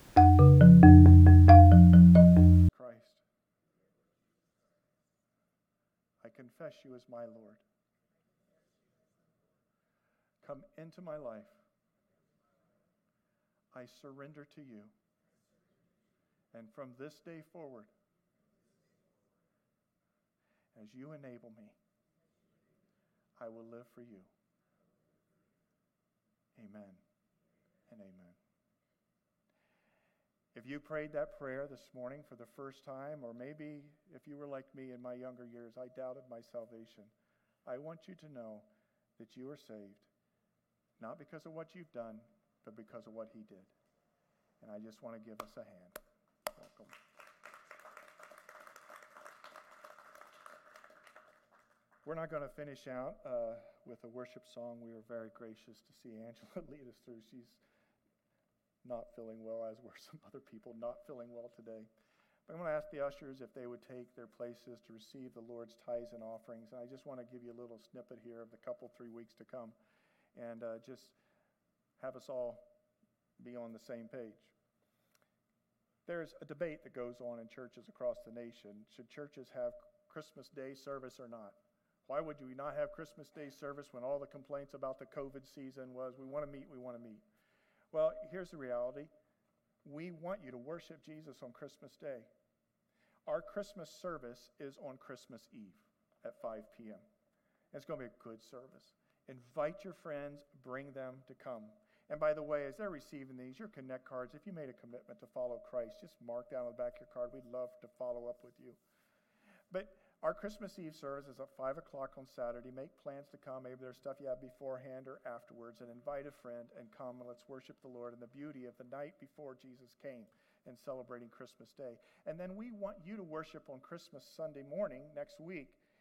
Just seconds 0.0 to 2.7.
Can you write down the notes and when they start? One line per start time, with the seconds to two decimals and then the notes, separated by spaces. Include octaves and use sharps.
0.16 F2 F#5
0.39 C#3
0.61 F3
0.83 F2
1.05 F2
1.27 F2
1.49 F2 F5
1.72 F3
1.94 F3
2.15 F3 D#5
2.37 F2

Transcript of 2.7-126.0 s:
Christ, I confess you as my Lord. Come into my life. I surrender to you. And from this day forward, as you enable me, I will live for you. Amen and amen. If you prayed that prayer this morning for the first time, or maybe if you were like me in my younger years, I doubted my salvation, I want you to know that you are saved, not because of what you've done, but because of what He did. And I just want to give us a hand. Welcome. We're not going to finish out uh, with a worship song. We are very gracious to see Angela lead us through. She's not feeling well, as were some other people not feeling well today. But I'm going to ask the ushers if they would take their places to receive the Lord's tithes and offerings. And I just want to give you a little snippet here of the couple, three weeks to come, and uh, just have us all be on the same page. There's a debate that goes on in churches across the nation. Should churches have Christmas Day service or not? Why would we not have Christmas Day service when all the complaints about the COVID season was we want to meet, we want to meet? Well, here's the reality we want you to worship Jesus on Christmas Day. Our Christmas service is on Christmas Eve at 5 p.m. It's going to be a good service. Invite your friends, bring them to come. And by the way, as they're receiving these, your Connect cards, if you made a commitment to follow Christ, just mark down on the back of your card. We'd love to follow up with you. But our Christmas Eve service is at 5 o'clock on Saturday. Make plans to come. Maybe there's stuff you have beforehand or afterwards, and invite a friend and come and let's worship the Lord in the beauty of the night before Jesus came and celebrating Christmas Day. And then we want you to worship on Christmas Sunday morning next week